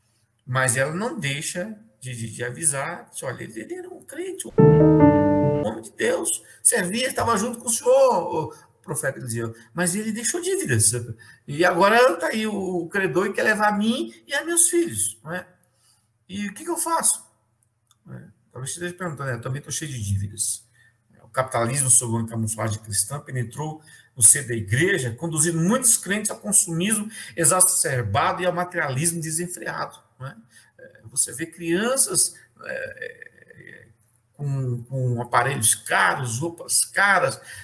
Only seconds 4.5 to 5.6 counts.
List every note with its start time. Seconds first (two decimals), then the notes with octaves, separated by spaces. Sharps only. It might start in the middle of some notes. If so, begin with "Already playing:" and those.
4.58 D#2 D#3 A4
4.80 D#4
5.00 G2 D3 D4
5.43 D3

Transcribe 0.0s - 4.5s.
Mas ela não deixa de, de, de avisar, olha, ele, ele, era um crente, um